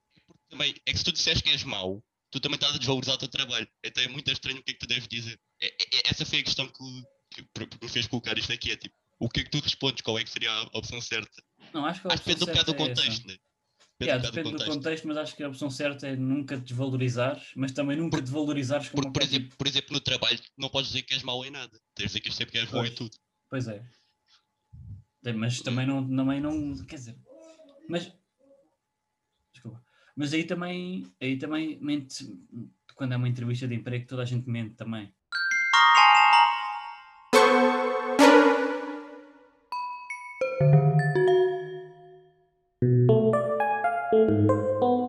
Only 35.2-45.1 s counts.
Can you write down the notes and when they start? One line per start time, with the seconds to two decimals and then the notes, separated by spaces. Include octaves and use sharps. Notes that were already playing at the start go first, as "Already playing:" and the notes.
35.32 F6 G6
35.51 C7
35.73 A#5 C6 C#6 D#6 F6 A#6
35.95 G#5 A5 C6 C7 C#7 F7
36.15 A5 E7
36.33 A#5 F#7
37.33 B3 A4 C5 C#6
38.19 C#4 D4 A#4 B4
39.72 B5
40.10 C#7
40.41 C5
40.61 D3
40.73 D#3
40.99 A6
41.15 F#4
41.28 F5
42.82 B2
43.09 A3
43.33 D5
43.60 G#5
43.84 F5
44.12 A3
44.29 G#2
44.49 C5
44.82 B3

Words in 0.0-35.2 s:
Também, é que se tu disseres que és mau, tu também estás a desvalorizar o teu trabalho. Então é muito estranho o que é que tu deves dizer. É- é- é- essa foi a questão que, que, que me fez colocar isto aqui. É tipo, o que é que tu respondes? Qual é que seria a opção certa? Não, acho que a Acho opção depende um bocado do é essa. contexto, né? Yeah, um bocado depende do contexto, mas acho que a opção certa é nunca desvalorizares, mas também nunca valorizares como por tipo- exemplo, por exemplo, no trabalho, não podes dizer que és mau em nada. Tens de dizer que és sempre que és bom em tudo. Pois é. Mas também não, também não. Quer dizer. Mas. Desculpa. Mas aí também. Aí também mente. Quando é uma entrevista de emprego, toda a gente mente também.